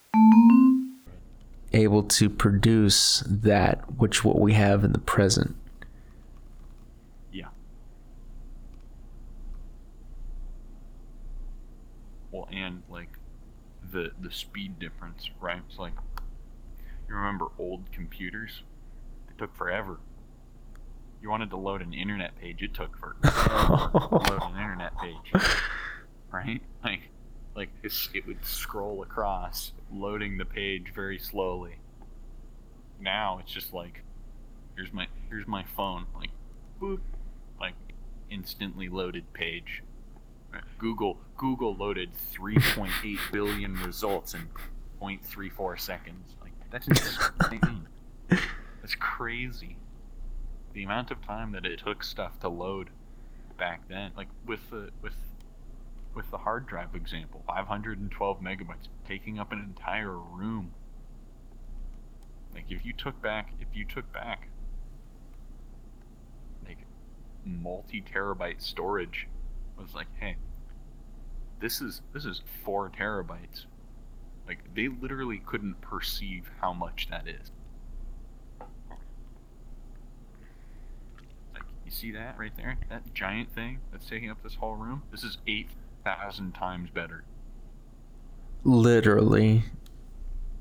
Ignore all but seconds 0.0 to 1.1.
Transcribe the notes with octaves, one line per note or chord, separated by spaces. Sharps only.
A3
A#3
C4